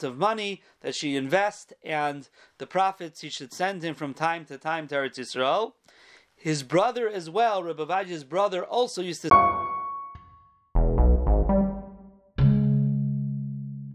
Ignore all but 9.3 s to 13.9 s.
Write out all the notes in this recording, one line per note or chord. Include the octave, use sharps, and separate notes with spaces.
C#6
E1
B1
G#1
G3
C#3 G#3